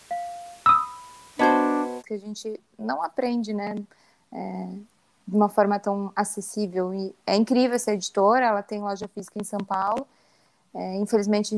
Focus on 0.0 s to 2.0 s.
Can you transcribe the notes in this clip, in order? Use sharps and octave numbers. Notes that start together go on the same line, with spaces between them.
F5
B5 D#6 E6
B3 D4 F#4 C5 D#5 A5 G#6